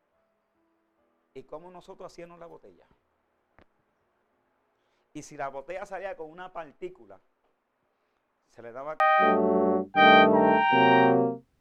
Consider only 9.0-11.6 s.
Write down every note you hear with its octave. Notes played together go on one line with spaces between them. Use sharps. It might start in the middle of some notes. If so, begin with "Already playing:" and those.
Already playing: D#5 G5
G2 F#3 A3
G2 D#3 A3 D#5 G5
G5 A#5
C3 F#3 A#3